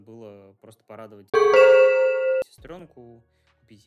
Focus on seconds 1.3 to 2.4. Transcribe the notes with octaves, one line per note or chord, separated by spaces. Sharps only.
G#4 A4 C#6
C5 E7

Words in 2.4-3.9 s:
сестренку, купить